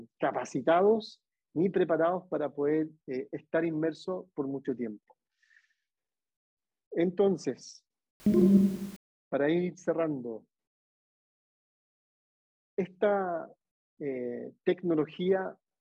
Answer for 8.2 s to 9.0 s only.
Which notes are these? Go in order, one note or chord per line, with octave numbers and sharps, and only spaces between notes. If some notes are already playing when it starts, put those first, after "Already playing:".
G#3
F4
G3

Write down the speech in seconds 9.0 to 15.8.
para ir cerrando, esta eh, tecnología